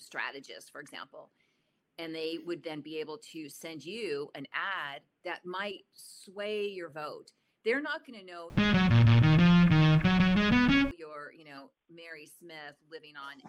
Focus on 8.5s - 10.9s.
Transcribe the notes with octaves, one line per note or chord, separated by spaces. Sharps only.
G#3
F#3
A#2
A#2
D#3
F3
D#3
F#3
F#3
G#3
B3
C#4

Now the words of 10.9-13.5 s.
you're, you know, Mary Smith living on